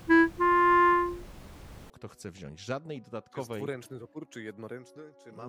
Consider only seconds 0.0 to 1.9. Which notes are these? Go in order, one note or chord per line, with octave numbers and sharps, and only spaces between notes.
E4
F4